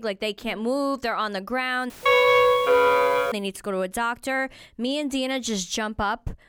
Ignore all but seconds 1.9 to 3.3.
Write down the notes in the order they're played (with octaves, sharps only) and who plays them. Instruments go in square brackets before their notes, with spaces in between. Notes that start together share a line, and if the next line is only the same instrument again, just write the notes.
[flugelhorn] B4 [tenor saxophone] C#5
[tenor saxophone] C#3 [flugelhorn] B4